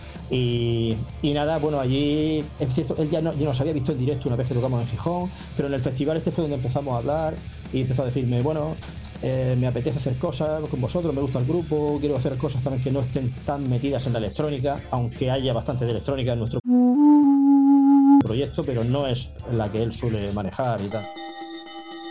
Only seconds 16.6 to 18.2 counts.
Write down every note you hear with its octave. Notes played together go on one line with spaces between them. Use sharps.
B3
D4
C#4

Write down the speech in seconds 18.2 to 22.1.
proyecto, pero no es la que él suele manejar y tal.